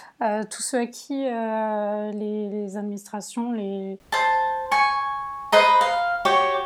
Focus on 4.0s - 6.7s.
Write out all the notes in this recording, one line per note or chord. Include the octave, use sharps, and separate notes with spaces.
C5 A5
G#5 C#6
B4 C5 D#5 A#5
F5
F#4 G4 C#5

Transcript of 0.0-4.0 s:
euh, tous ceux à qui euh, les, administrations,